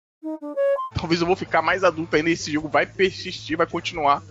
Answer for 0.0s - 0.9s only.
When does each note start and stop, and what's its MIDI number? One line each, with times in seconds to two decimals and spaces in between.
0.23 0.34 63
0.41 0.55 62
0.55 0.76 73
0.77 0.85 84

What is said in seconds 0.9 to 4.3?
Talvez eu vou ficar mais adulto ainda. Esse jogo vai persistir, vai continuar.